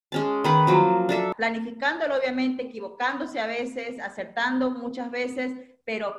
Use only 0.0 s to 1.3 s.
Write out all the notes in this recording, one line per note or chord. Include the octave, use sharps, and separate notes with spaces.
G#3 C#4 A5
D#3 B4 F#5
F3 F#3 A#3
D4 A4 E5